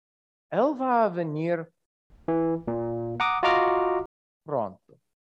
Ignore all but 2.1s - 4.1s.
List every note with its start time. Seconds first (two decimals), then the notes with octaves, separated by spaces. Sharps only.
2.28 E3
2.68 A#2
3.20 F#5 A#5 D6 D#6
3.43 F4 F#4 D#5 A#5 D6 F6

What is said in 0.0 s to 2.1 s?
Él va a venir